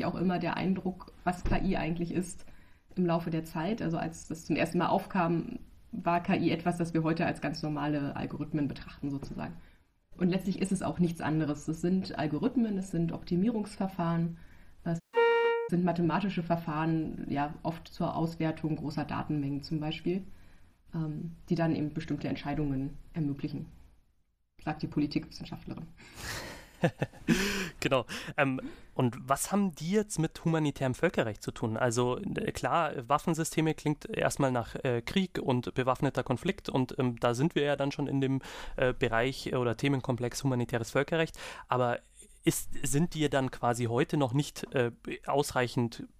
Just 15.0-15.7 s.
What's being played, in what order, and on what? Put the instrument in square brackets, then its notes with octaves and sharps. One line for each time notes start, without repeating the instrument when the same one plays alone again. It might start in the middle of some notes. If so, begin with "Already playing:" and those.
[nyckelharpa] A#4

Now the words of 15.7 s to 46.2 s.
sind mathematische Verfahren, ja, oft zur Auswertung großer Datenmengen zum Beispiel, ähm, die dann eben bestimmte Entscheidungen ermöglichen, sagt die Politikwissenschaftlerin. genau. Ähm, und was haben die jetzt mit humanitärem Völkerrecht zu tun? Also äh, klar, Waffensysteme klingt erstmal nach äh, Krieg und bewaffneter Konflikt und ähm, da sind wir ja dann schon in dem äh, Bereich oder Themenkomplex humanitäres Völkerrecht. Aber ist, sind die dann quasi heute noch nicht äh, ausreichend